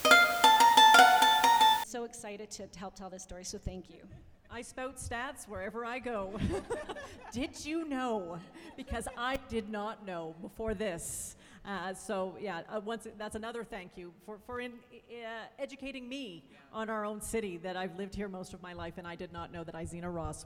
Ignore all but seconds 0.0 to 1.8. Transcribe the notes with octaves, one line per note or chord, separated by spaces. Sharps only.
D#5
F5
A5
A#5
A5
F5
F#5
A5
A#5
A5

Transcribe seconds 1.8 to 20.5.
so excited to, to help tell this story. So thank you. I spout stats wherever I go. did you know? Because I did not know before this. Uh, so yeah, uh, once that's another thank you for for in, uh, educating me on our own city that I've lived here most of my life, and I did not know that Izena Ross